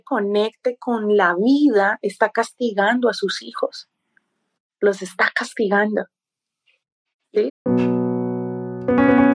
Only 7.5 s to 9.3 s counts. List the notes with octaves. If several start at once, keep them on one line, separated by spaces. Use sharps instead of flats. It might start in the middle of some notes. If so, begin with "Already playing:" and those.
B2 F#3 B3
B3
C#4
B3
C#4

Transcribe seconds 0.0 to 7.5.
conecte con la vida está castigando a sus hijos. Los está castigando. ¿Y,